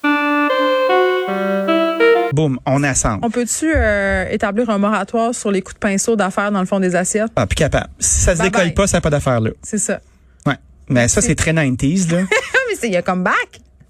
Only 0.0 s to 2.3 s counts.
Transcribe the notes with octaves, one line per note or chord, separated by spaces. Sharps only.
D4
C5
F#4
G3
E4
A#4
F4